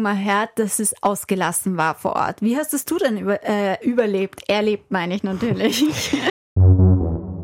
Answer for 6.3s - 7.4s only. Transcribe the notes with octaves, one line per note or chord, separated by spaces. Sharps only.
F#2
F#2
E2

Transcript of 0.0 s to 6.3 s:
Man hört, dass es ausgelassen war vor Ort. Wie hast es du denn über, äh, überlebt? Erlebt, meine ich natürlich.